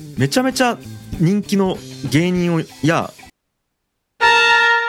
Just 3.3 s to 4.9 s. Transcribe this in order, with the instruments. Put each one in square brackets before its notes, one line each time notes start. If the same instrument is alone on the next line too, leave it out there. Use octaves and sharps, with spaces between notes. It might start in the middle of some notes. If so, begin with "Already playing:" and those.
[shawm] A#4 [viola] A5 A#5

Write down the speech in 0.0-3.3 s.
めちゃめちゃ人気の芸人をや